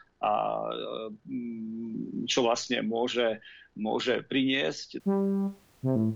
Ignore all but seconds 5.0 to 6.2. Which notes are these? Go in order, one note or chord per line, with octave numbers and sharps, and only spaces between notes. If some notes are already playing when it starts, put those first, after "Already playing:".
G3
C3
A2